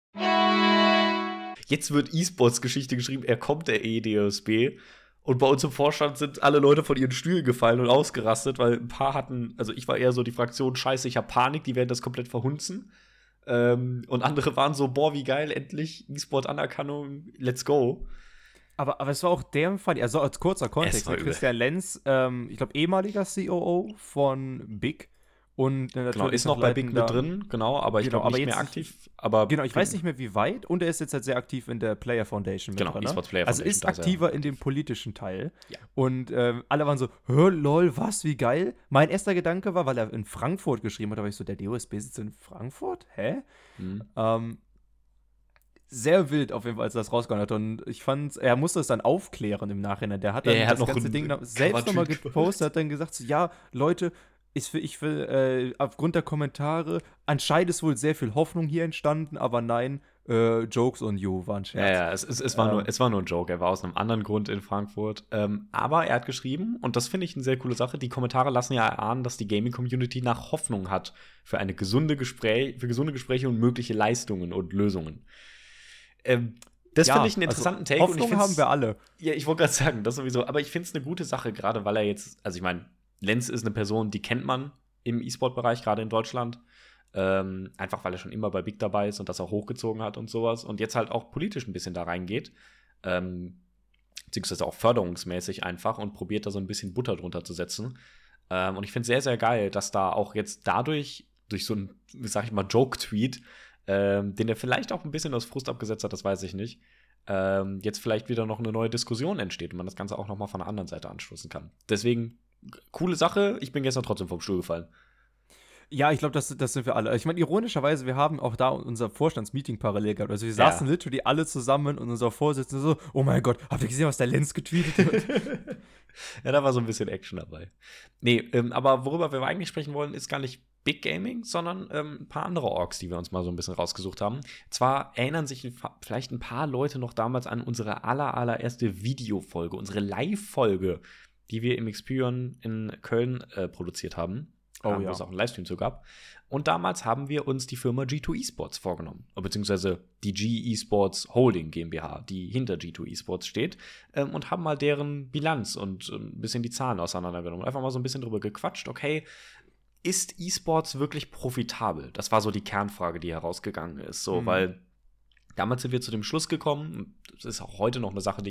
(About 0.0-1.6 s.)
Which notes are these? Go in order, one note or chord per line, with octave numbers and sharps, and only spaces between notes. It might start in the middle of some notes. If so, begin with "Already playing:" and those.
G#3 E4 F#4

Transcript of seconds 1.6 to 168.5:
Jetzt wird E-Sports-Geschichte geschrieben, er kommt der EDOSB. Und bei uns im Vorstand sind alle Leute von ihren Stühlen gefallen und ausgerastet, weil ein paar hatten, also ich war eher so die Fraktion, scheiße, ich hab Panik, die werden das komplett verhunzen. Ähm, und andere waren so, boah, wie geil, endlich E-Sport-Anerkennung, let's go. Aber, aber es war auch der Fall, also als kurzer Kontext, Christian Lenz, ähm, ich glaube ehemaliger COO von Big, und genau, ist noch bei Big mit drin, genau, aber ich genau, glaube nicht mehr aktiv. Aber genau, ich weiß nicht mehr wie weit und er ist jetzt halt sehr aktiv in der Player Foundation mit genau, drin. Ne? Player also ist aktiver in dem politischen Teil. Ja. Und ähm, alle waren so, lol, was, wie geil. Mein erster Gedanke war, weil er in Frankfurt geschrieben hat, war ich so, der DOSB sitzt in Frankfurt? Hä? Mhm. Ähm, sehr wild auf jeden Fall, als er das rausgehauen hat. Und ich fand, er musste es dann aufklären im Nachhinein. Der hat dann ja, das hat ganze Ding selbst nochmal gepostet, hat dann gesagt, so, ja, Leute, ist für, ich will, äh, aufgrund der Kommentare, anscheinend ist wohl sehr viel Hoffnung hier entstanden, aber nein, äh, Jokes on you waren Scherz. Ja, ja, es, es, es, war ähm, nur, es war nur ein Joke. Er war aus einem anderen Grund in Frankfurt. Ähm, aber er hat geschrieben, und das finde ich eine sehr coole Sache, die Kommentare lassen ja erahnen, dass die Gaming-Community nach Hoffnung hat für eine gesunde Gespräch, für gesunde Gespräche und mögliche Leistungen und Lösungen. Ähm, das ja, finde ich einen also interessanten also, Take. Hoffnung haben wir alle. Ja, ich wollte gerade sagen, das sowieso. Aber ich finde es eine gute Sache, gerade weil er jetzt, also ich meine, Lenz ist eine Person, die kennt man im E-Sport-Bereich, gerade in Deutschland. Ähm, einfach weil er schon immer bei Big dabei ist und das auch hochgezogen hat und sowas. Und jetzt halt auch politisch ein bisschen da reingeht. Ähm, beziehungsweise auch förderungsmäßig einfach und probiert da so ein bisschen Butter drunter zu setzen. Ähm, und ich finde sehr, sehr geil, dass da auch jetzt dadurch, durch so ein, sag ich mal, Joke-Tweet, ähm, den er vielleicht auch ein bisschen aus Frust abgesetzt hat, das weiß ich nicht, ähm, jetzt vielleicht wieder noch eine neue Diskussion entsteht und man das Ganze auch noch mal von der anderen Seite anstoßen kann. Deswegen coole Sache. Ich bin gestern trotzdem vom Stuhl gefallen. Ja, ich glaube, das, das sind wir alle. Ich meine, ironischerweise, wir haben auch da unser Vorstandsmeeting parallel gehabt. Also wir ja. saßen literally alle zusammen und unser Vorsitzender so, oh mein Gott, habt ihr gesehen, was der Lenz getweetet hat? ja, da war so ein bisschen Action dabei. Nee, ähm, aber worüber wir eigentlich sprechen wollen, ist gar nicht Big Gaming, sondern ähm, ein paar andere Orks, die wir uns mal so ein bisschen rausgesucht haben. Zwar erinnern sich vielleicht ein paar Leute noch damals an unsere aller, allererste Videofolge, unsere Live-Folge, die wir im Experion in Köln äh, produziert haben. Oh, ähm, ja. Wo es auch einen Livestream zu gab. Und damals haben wir uns die Firma G2 Esports vorgenommen. Beziehungsweise die G Esports Holding GmbH, die hinter G2 Esports steht. Ähm, und haben mal deren Bilanz und äh, ein bisschen die Zahlen auseinandergenommen. Einfach mal so ein bisschen drüber gequatscht. Okay, ist Esports wirklich profitabel? Das war so die Kernfrage, die herausgegangen ist. So, mhm. weil Damals sind wir zu dem Schluss gekommen, das ist auch heute noch eine Sache, die